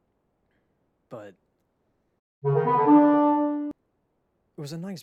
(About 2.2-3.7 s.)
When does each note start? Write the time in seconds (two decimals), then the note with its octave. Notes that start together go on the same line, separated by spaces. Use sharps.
2.45 C#3
2.55 D#3
2.66 B3
2.76 D3
2.87 D4